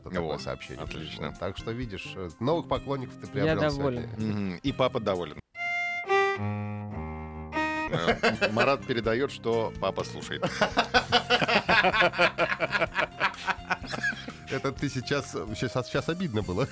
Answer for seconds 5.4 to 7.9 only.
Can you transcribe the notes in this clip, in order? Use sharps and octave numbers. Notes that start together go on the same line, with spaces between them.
F5
G4
G#2
D#2
D#4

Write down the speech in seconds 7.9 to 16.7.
Э, Марат передает, что папа слушает. Это ты сейчас, сейчас, сейчас обидно было.